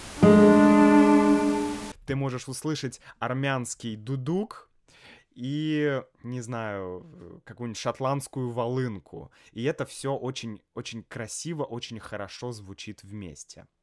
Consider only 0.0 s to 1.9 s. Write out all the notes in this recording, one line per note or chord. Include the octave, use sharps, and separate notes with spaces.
G#3 D4